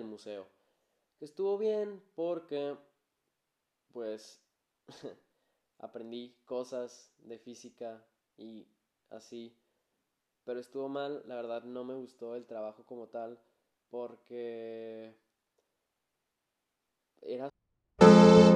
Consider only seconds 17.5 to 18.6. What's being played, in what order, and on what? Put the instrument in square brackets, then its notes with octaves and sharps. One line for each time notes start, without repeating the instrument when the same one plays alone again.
[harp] F2 [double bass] G#3 [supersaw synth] A4